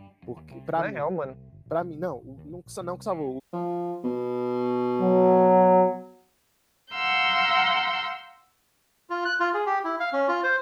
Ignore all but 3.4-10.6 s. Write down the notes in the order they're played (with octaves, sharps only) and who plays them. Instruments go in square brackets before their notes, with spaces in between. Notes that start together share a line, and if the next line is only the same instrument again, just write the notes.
[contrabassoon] F3
B2
[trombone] F#3
[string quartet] F5 F#5 A#5 C6 E6 G6
[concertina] F4
F#6
F4
G#4
G4
E4
F5
C#4
F4
C5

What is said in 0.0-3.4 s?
Porque, pra Na mim, real, mano. pra mim, não, o- não, que- não que salvou.